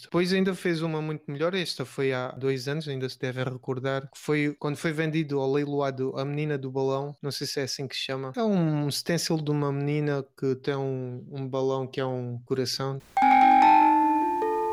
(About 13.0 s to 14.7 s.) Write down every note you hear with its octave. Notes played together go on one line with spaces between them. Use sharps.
G5
C4 G#5
G5
D#4 G5
G#5
D#4 A5
D#4
D4
F4
A4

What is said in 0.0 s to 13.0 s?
Depois ainda fez uma muito melhor, esta foi há dois anos, ainda se deve recordar, que foi quando foi vendido ao leiloado A Menina do Balão, não sei se é assim que se chama. É um stencil de uma menina que tem um, um balão que é um coração,